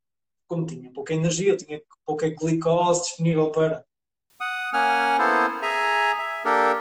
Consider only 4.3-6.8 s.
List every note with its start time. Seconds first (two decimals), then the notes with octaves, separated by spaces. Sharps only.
4.41 F#5 D#6
4.73 A#3 C#4 F#5 G#5 F6
5.18 A#3 B3 E4 A4 C5
5.62 G#4 E5 G#5 A#5
6.19 E5
6.45 A#3 D4 G4 A4 A#4